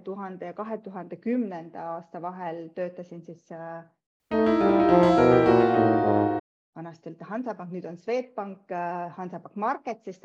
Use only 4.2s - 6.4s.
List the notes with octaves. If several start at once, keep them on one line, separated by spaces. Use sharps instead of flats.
A3 D#4
E4
G3 F4
E4
D#4
F3 E4
E4
B2 A#4
G4
A#2 F#4
F4
A2 D#4
G#2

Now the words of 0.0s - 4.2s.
tuhande ja kahe tuhande kümnenda aasta vahel, töötasin siis äh,